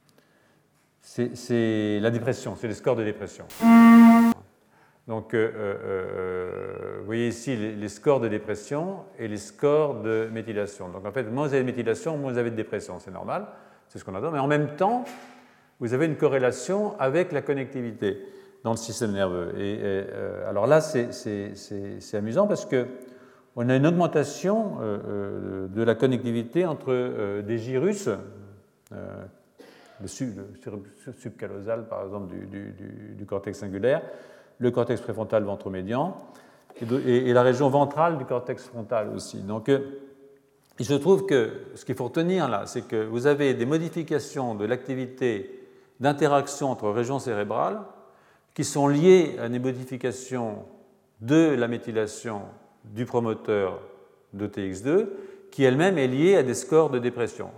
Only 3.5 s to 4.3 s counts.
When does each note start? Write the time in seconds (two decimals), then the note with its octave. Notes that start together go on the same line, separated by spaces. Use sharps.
3.62 A#3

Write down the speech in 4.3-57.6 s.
Hein. Donc, euh, euh, euh, vous voyez ici les, scores de dépression et les scores de méthylation. Donc, en fait, moins vous avez de méthylation, moins vous avez de dépression. C'est normal, c'est ce qu'on adore. Mais en même temps, vous avez une corrélation avec la connectivité dans le système nerveux. Et, alors là, c'est amusant parce que on a une augmentation de la connectivité entre des gyrus, le, subcallosal par exemple du, du cortex singulaire, le cortex préfrontal ventromédian et, la région ventrale du cortex frontal aussi. Donc, euh, il se trouve que ce qu'il faut retenir là, c'est que vous avez des modifications de l'activité d'interaction entre régions cérébrales qui sont liées à des modifications de la méthylation du promoteur de TX2 qui elle-même est liée à des scores de dépression.